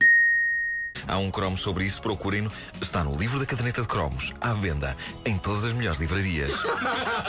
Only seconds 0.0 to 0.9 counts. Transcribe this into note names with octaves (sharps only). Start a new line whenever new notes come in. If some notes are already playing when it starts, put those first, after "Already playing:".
A#6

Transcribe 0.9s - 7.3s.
Há um cromo sobre isso, procurem-no. Está no livro da caderneta de cromos, à venda, em todas as melhores livrarias.